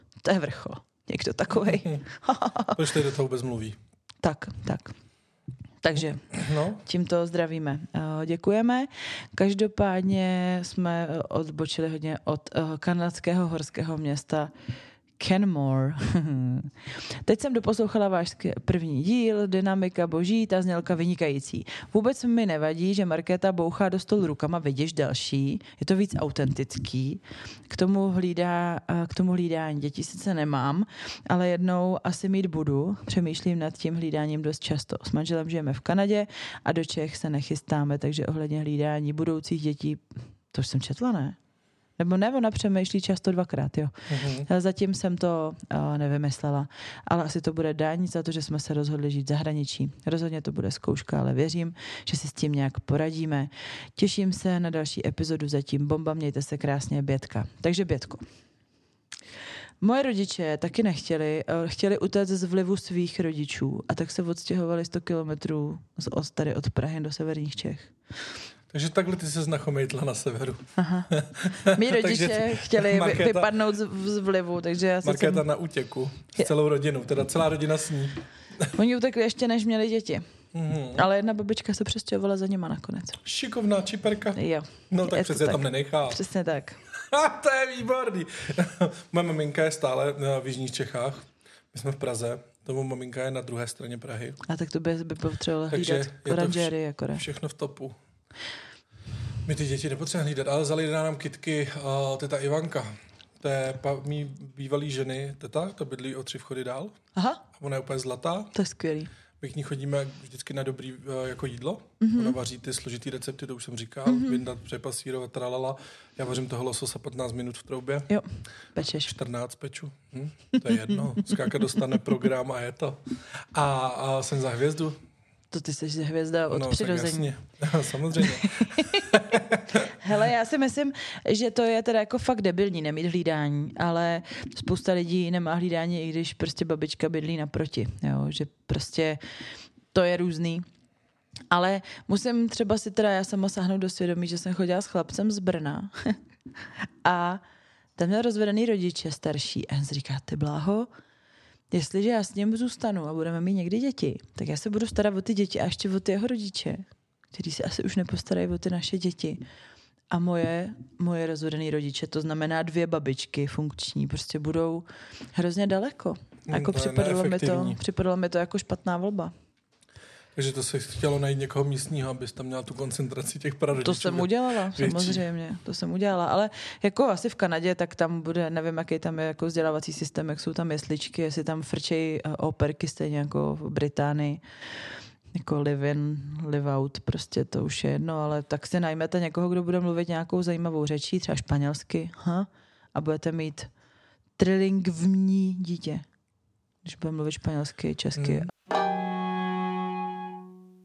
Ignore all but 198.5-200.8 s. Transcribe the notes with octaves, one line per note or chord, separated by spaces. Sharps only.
D#3 F#3 G4 G#5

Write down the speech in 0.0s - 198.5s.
to je vrchol. Někdo takovej. Proč tady do toho vůbec mluví? tak, tak. Takže No, Tímto zdravíme. Eh, Děkujeme. Každopádně jsme odbočili hodně od eh, kanadského horského města Kenmore. Teď jsem doposlouchala váš první díl, dynamika boží, ta znělka vynikající. Vůbec mi nevadí, že Markéta bouchá do stolu rukama, vidíš další, je to víc autentický. K tomu, hlídá, k tomu hlídání děti sice nemám, ale jednou asi mít budu. Přemýšlím nad tím hlídáním dost často. S manželem žijeme v Kanadě a do Čech se nechystáme, takže ohledně hlídání budoucích dětí, to už jsem četla, ne? Nebo ne, ona přemýšlí často dvakrát, jo. mhm. Ale Zatím jsem to uh, nevymyslela, ale asi to bude daň za to, že jsme se rozhodli žít v zahraničí. Rozhodně to bude zkouška, ale věřím, že si s tím nějak poradíme. Těším se na další epizodu zatím. Bomba, mějte se krásně, Bětka. Takže Bětko. Moje rodiče taky nechtěli, eh, chtěli utéct z vlivu svých rodičů a tak se odstěhovali 100 kilometrů tady od Prahy do severních Čech. Takže takhle ty se znachomejtla na severu. Mí Takže rodiče chtěli vy, Markéta- vypadnout z, vlivu, takže já jsem... Markéta na útěku s celou rodinou, teda celá rodina s ní. Oni utekli ještě, než měli děti. Mhm. Ale jedna babička se přestěhovala za nima nakonec. Šikovná čiperka. Jo. No tak Je přece tak. tam nenechá. Přesně tak. To je výborný. Moje maminka je stále eh, v Jižních Čechách. My jsme v Praze. Tomu maminka je na druhé straně Prahy. A tak to by, by potřeboval Takže hlídat to oranžéry akorát. Všechno v topu. My ty děti nepotřebujeme hlídat, ale vzali nám kitky uh, teta Ivanka. To je pa, mý bývalý ženy teta, to bydlí o tři vchody dál. Aha, A ona je úplně zlatá. to je skvělý. My k ní chodíme vždycky na dobrý uh, jako jídlo. Mhm. Mm-hmm. Ona vaří ty složitý recepty, to už jsem říkal. Mm-hmm. Vyndat, přepasírovat, tralala. Já vařím toho lososa 15 minut v troubě. Jo, pečeš. 14 peču. Hm? To je jedno. Skáka dostane program a je to. A, a jsem za hvězdu. To ty jsi hvězda od no, tak přirození. jasně. Samozřejmě. Hele, já si myslím, že to je teda jako fakt debilní nemít hlídání, ale spousta lidí nemá hlídání, i když prostě babička bydlí naproti, jo, že prostě to je různý. Ale musím třeba si teda já sama sáhnout do svědomí, že jsem chodila s chlapcem z Brna a ten měl rozvedený rodiče starší a si říká, ty bláho, jestliže já s ním zůstanu a budeme mít někdy děti, tak já se budu starat o ty děti a ještě o ty jeho rodiče, kteří se asi už nepostarají o ty naše děti. A moje, moje rozvedený rodiče, to znamená dvě babičky funkční, prostě budou hrozně daleko. Hmm, Jako to připadalo mi to, připadalo mi to jako špatná volba. Takže to se chtělo najít někoho místního, abys tam měla tu koncentraci těch prarodičů. To jsem udělala, větší. samozřejmě, to jsem udělala, ale jako asi v Kanadě, tak tam bude, nevím, jaký tam je jako vzdělávací systém, jak jsou tam jesličky, jestli tam frčejí eh, operky stejně jako v Británii, jako live in, live out, prostě to už je jedno, ale tak si najmete někoho, kdo bude mluvit nějakou zajímavou řečí, třeba španělsky, ha? a budete mít trilingvní dítě, když bude mluvit španělsky, česky Hmm.